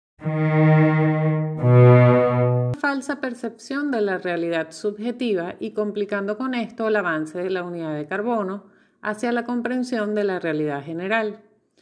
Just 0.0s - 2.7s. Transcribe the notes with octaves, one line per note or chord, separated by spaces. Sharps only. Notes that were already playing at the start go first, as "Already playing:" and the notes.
D#3
B2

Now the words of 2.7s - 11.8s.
falsa percepción de la realidad subjetiva y complicando con esto el avance de la unidad de carbono hacia la comprensión de la realidad general.